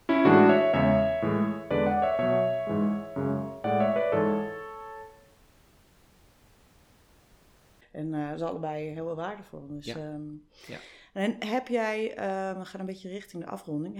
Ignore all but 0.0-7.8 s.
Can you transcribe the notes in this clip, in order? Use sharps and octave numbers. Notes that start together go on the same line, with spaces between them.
C#4 E4
A2 E3 G#3 D4 F#4
C#5 E5
E2 C#3 G#3 C#5 E5
A2 E3 G#3
E2 D3 G#3 B4 D5
D5 F#5
C#5 E5
B2 F#3 C#5 E5
G#2 E3 G#3
F#2 C#3 G#3
A2 G#3 D5 F#5
C#5 E5
B4 D5
G#2 E3 G#3 A4 C#5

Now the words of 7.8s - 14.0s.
En eh dat is allebei heel waardevol. Dus, Ja. ehm, Ja. En heb jij, eh, we gaan een beetje richting de afronding.